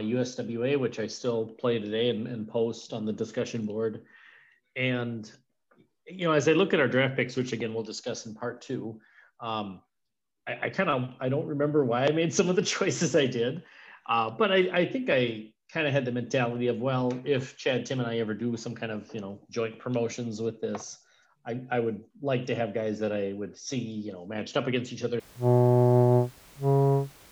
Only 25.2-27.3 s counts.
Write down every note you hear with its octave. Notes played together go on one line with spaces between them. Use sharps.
B2
C#3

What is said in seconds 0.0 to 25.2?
USWA, which I still play today and, and post on the discussion board. And you know, as I look at our draft picks, which again we'll discuss in part two, um, I, I kind of I don't remember why I made some of the choices I did. Uh, but I, I think I kind of had the mentality of, well, if Chad, Tim, and I ever do some kind of, you know, joint promotions with this, I, I would like to have guys that I would see, you know, matched up against each other,